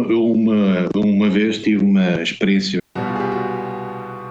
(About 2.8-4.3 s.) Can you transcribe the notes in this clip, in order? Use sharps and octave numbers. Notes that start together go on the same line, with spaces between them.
C2 B2 G3 B3 F#4
F4
G#4
G4
F#4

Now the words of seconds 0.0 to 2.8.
eu uma, uma vez tive uma experiência